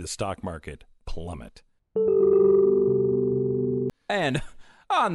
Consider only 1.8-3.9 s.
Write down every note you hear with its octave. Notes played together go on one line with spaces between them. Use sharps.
G3 A4
G4
G3 F#4
G4
G3
B3
C3
B3
C3
B3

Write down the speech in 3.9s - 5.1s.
And on